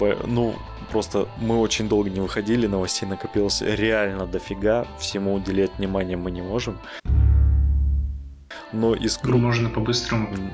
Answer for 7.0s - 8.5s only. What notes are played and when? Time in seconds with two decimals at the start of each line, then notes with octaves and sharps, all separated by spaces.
7.05 G#1 C#2